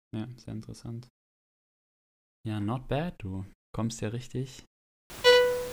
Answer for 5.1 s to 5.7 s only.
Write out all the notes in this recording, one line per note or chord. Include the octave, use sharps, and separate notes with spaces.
B4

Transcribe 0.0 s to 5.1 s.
Ja, sehr interessant. Ja, not bad, du kommst ja richtig,